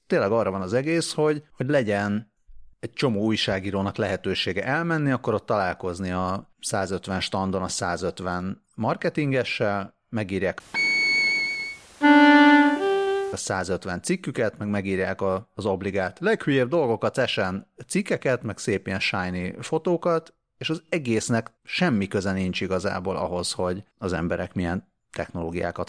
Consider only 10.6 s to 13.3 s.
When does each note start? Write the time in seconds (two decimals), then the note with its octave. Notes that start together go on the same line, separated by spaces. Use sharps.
10.75 C#7
12.03 C#4 D4 D5
12.79 G4